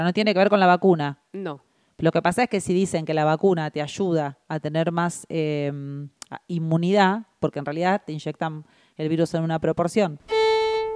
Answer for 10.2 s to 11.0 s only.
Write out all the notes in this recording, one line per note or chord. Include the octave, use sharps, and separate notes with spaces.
A4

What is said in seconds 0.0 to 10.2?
no tiene que ver con la vacuna. No. Lo que pasa es que si dicen que la vacuna te ayuda a tener más eh, a- inmunidad, porque en realidad te inyectan el virus en una proporción